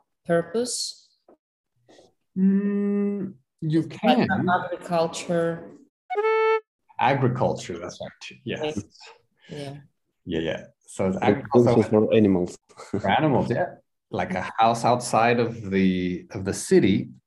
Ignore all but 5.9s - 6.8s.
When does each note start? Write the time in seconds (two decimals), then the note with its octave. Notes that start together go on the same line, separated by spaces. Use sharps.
6.10 F#5
6.16 G#4
6.22 A4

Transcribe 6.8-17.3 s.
agriculture. That's right. Yes. Yeah. Yeah, yeah. So it's agriculture for animals. for animals. Yeah, like a house outside of the of the city